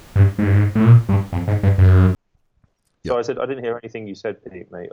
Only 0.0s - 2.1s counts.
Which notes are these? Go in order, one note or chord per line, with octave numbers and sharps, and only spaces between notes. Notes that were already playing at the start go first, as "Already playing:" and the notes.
G2
G#2
G2
G#2
A2
A#2
G2
F2
G#2
G2
F#2